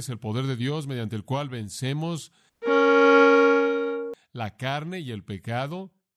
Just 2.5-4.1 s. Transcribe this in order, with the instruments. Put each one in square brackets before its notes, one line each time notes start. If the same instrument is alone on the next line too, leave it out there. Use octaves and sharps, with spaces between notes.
[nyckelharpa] C#4 A#4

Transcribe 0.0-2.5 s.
Es el poder de Dios mediante el cual vencemos